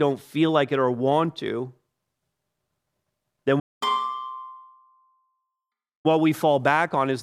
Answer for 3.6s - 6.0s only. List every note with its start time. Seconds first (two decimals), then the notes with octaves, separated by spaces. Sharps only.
3.82 C6 D6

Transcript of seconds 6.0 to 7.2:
what we fall back on is